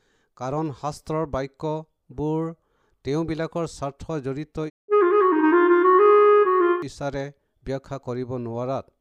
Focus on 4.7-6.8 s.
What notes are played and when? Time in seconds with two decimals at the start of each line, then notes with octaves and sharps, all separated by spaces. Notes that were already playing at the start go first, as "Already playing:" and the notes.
4.91 G#4
5.02 F4
5.12 G#4
5.22 F#4
5.32 D#4
5.42 D#4
5.53 F4
5.69 F4
5.84 F#4
5.99 G#4
6.45 F#4
6.60 F4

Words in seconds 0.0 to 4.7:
কাৰণ শাস্ত্ৰৰ বাক্যবোৰ তেওঁবিলাকৰ স্বাৰ্থ জড়িত